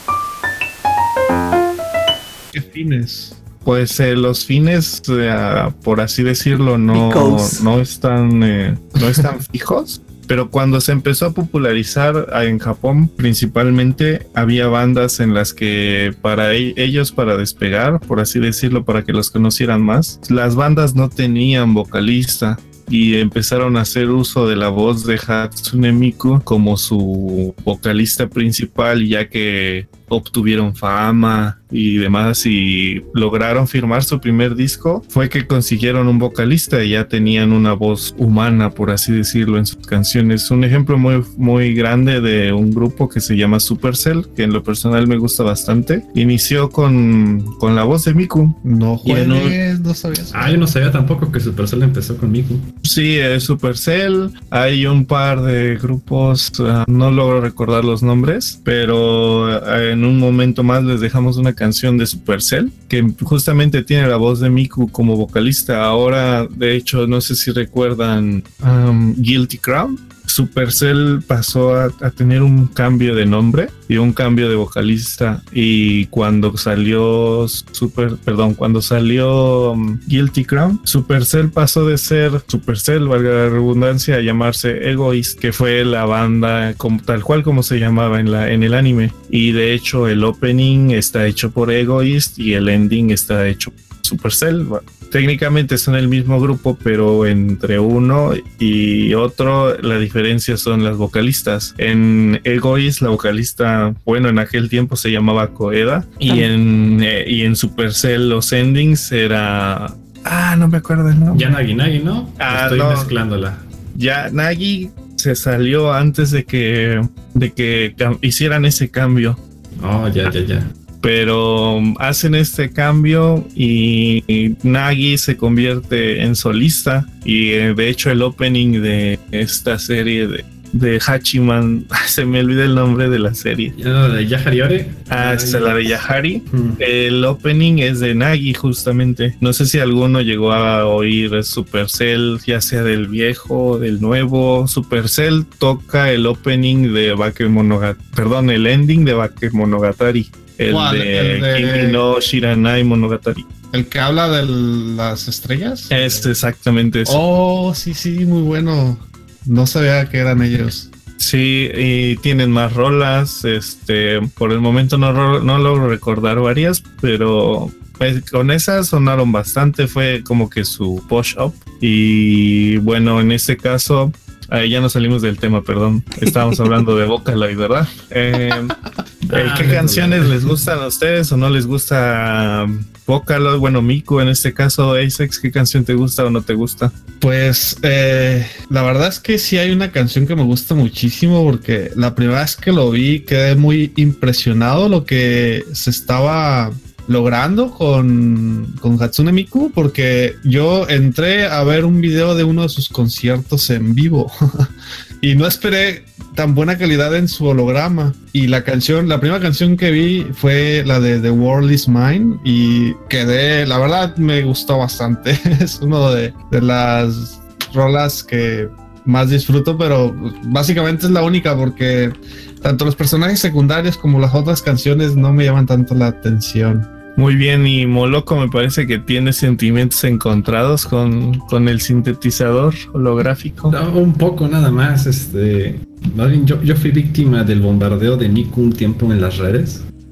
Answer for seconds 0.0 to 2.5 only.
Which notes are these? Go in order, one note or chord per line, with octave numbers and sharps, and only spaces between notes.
D6
A6
E7
G#5
A#5
C5
F2
F4
E5
E5
F#7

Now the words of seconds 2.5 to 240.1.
qué fines? Pues eh, los fines, eh, por así decirlo, no, Because. no están, eh, no están fijos. Pero cuando se empezó a popularizar ah, en Japón, principalmente había bandas en las que para e- ellos, para despegar, por así decirlo, para que los conocieran más, las bandas no tenían vocalista y empezaron a hacer uso de la voz de Hatsune Miku como su vocalista principal, ya que obtuvieron fama y demás y lograron firmar su primer disco fue que consiguieron un vocalista y ya tenían una voz humana por así decirlo en sus canciones un ejemplo muy muy grande de un grupo que se llama Supercell que en lo personal me gusta bastante inició con, con la voz de Miku No juegues, no sabías. Ah, yo no sabía tampoco que Supercell empezó con Miku. Sí, es Supercell. Hay un par de grupos, ah, no logro recordar los nombres, pero ah, en un momento más les dejamos una canción de Supercell que justamente tiene la voz de Miku como vocalista. Ahora, de hecho, no sé si recuerdan um, Guilty Crown. Supercell pasó a, tener un cambio de nombre y un cambio de vocalista y cuando salió Super, perdón, cuando salió um, Guilty Crown, Supercell pasó de ser Supercell, valga la redundancia, a llamarse Egoist, que fue la banda como, tal cual como se llamaba en la en el anime y de hecho el opening está hecho por Egoist y el ending está hecho por Supercell. Técnicamente son el mismo grupo, pero entre uno y otro la diferencia son las vocalistas. En Egoist la vocalista, bueno, en aquel tiempo se llamaba Koeda y Ah. en eh, y en Supercell los endings era ah, no me acuerdo el nombre. Ya Nagi Nagi, ¿no? Ah, Estoy no. mezclándola. Ya Nagi se salió antes de que de que hicieran ese cambio. Oh, ya, ya, ya. Pero um, hacen este cambio y, y Nagi se convierte en solista y eh, de hecho el opening de esta serie de, de Hachiman, se me olvida el nombre de la serie. La de Yahariore. Ah, es la de Yahari. Mm. El opening es de Nagi justamente. No sé si alguno llegó a oír Supercell, ya sea del viejo del nuevo. Supercell toca el opening de Bakemonogatari, perdón, el ending de Bakemonogatari. El ¿Cuál? de, El de- Kimi no Shiranai Monogatari. El que habla de las estrellas. Es exactamente eso. Oh, sí, sí, muy bueno. No sabía que eran ellos. Sí, y tienen más rolas. Este, por el momento no, no logro recordar varias, pero pues, con esas sonaron bastante. Fue como que su push up. Y bueno, en este caso, ahí ya no salimos del tema, perdón. Estábamos hablando de Vocaloid, ¿verdad? Eh, Ah, ¿Qué canciones les gustan a ustedes o no les gusta um, Vocaloid? Bueno, Miku en este caso, Asex, ¿qué canción te gusta o no te gusta? Pues eh, la verdad es que sí hay una canción que me gusta muchísimo porque la primera vez que lo vi quedé muy impresionado lo que se estaba logrando con, con Hatsune Miku porque yo entré a ver un video de uno de sus conciertos en vivo y no esperé tan buena calidad en su holograma y la canción, la primera canción que vi fue la de The World Is Mine y quedé, la verdad me gustó bastante, es uno de, de las rolas que más disfruto, pero básicamente es la única porque tanto los personajes secundarios como las otras canciones no me llaman tanto la atención. Muy bien, y Moloco me parece que tiene sentimientos encontrados con, con el sintetizador holográfico. Un poco nada más, este. Más bien, yo, yo fui víctima del bombardeo de Niku un tiempo en las redes.